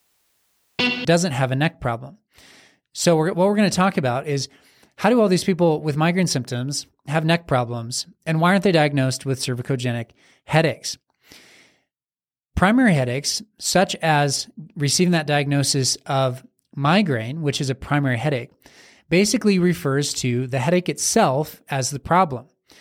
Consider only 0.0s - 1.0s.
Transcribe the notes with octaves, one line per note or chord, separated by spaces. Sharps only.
B3